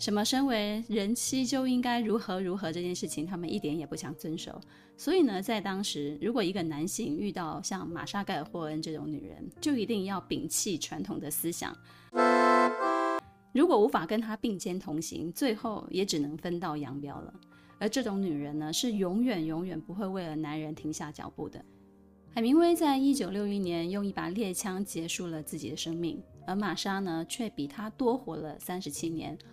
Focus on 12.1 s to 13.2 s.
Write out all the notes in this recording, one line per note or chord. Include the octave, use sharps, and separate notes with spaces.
B3 F4 A4 C5 E5
E4 G4 C5